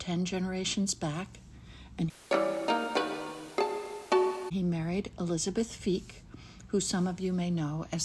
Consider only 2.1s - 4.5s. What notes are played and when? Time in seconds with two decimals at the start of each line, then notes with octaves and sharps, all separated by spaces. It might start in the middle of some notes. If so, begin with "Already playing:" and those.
2.31 E3 G3 C#5
2.68 A#3 D#4
2.95 D#3 G4 B4
3.58 G#4 A5
4.12 F#4 A5